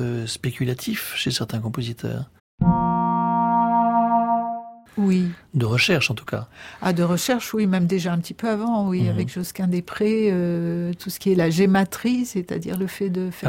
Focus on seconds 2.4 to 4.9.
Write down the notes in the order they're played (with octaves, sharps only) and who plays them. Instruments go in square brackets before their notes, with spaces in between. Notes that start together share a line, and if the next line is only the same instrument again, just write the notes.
[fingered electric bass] F3 [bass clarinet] A#3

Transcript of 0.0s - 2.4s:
euh, spéculatif chez certains compositeurs.